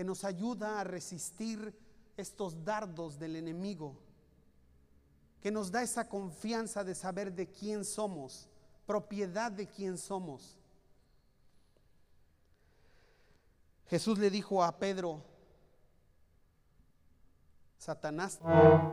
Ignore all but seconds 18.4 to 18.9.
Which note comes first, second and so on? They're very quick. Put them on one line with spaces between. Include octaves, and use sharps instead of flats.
E3 F#2 D#3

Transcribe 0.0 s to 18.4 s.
nos ayuda a resistir estos dardos del enemigo, que nos da esa confianza de saber de quién somos, propiedad de quién somos. Jesús le dijo a Pedro, Satanás